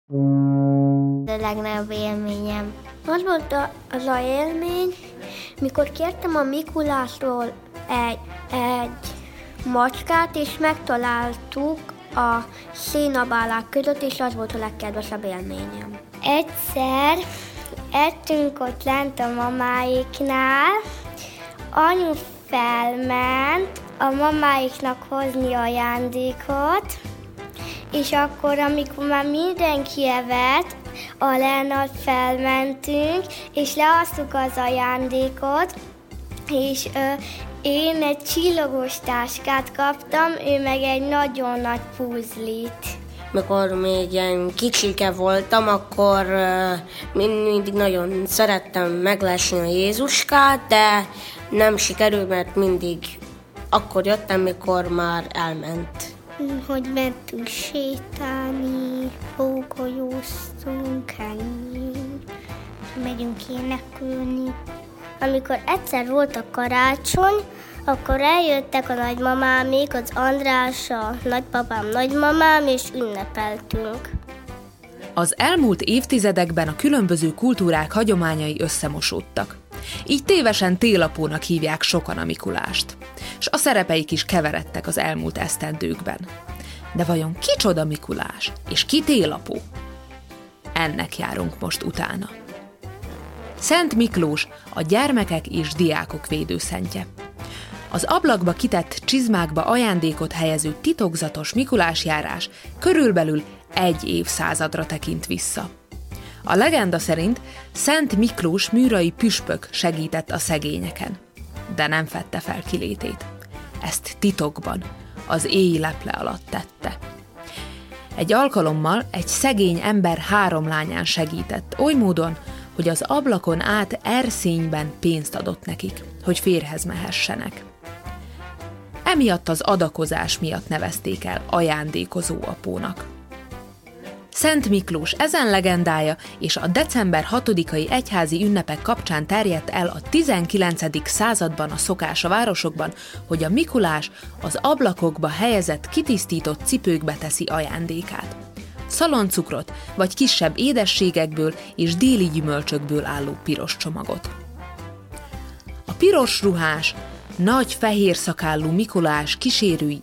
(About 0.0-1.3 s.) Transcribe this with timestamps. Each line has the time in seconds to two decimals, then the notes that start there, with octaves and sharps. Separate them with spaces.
0.11 C#3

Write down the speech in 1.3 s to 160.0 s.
a legnagyobb élményem. Az volt a, az a élmény, mikor kértem a Mikulásról egy, egy macskát, és megtaláltuk a szénabálák között, és az volt a legkedvesebb élményem. Egyszer ettünk ott lent a mamáiknál, anyu felment a mamáiknak hozni ajándékot, és akkor, amikor már mindenki evett, a Lennart felmentünk, és leasztuk az ajándékot, és ö, én egy csillogos táskát kaptam, ő meg egy nagyon nagy puzlit. Mikor még ilyen kicsike voltam, akkor mindig nagyon szerettem meglesni a Jézuskát, de nem sikerült, mert mindig akkor jöttem, mikor már elment. Hogy mentünk sétálni, pókolyóztunk, ennyi. Megyünk énekelni. Amikor egyszer volt a karácsony, akkor eljöttek a nagymamámék, az András, a nagypapám, nagymamám, és ünnepeltünk. Az elmúlt évtizedekben a különböző kultúrák hagyományai összemosódtak. Így tévesen télapónak hívják sokan a Mikulást, és a szerepeik is keveredtek az elmúlt esztendőkben. De vajon kicsoda Mikulás, és ki télapó? Ennek járunk most utána. Szent Miklós a gyermekek és diákok védőszentje. Az ablakba kitett csizmákba ajándékot helyező titokzatos Mikulás járás körülbelül egy évszázadra tekint vissza. A legenda szerint Szent Miklós műrai püspök segített a szegényeken, de nem fette fel kilétét. Ezt titokban, az éj leple alatt tette. Egy alkalommal egy szegény ember három lányán segített, oly módon, hogy az ablakon át erszényben pénzt adott nekik, hogy férhez mehessenek. Emiatt az adakozás miatt nevezték el ajándékozó apónak. Szent Miklós ezen legendája és a december 6-ai egyházi ünnepek kapcsán terjedt el a 19. században a szokás a városokban, hogy a Mikulás az ablakokba helyezett kitisztított cipőkbe teszi ajándékát. Szaloncukrot vagy kisebb édességekből és déli gyümölcsökből álló piros csomagot. A piros ruhás, nagy fehér szakállú Mikulás kísérői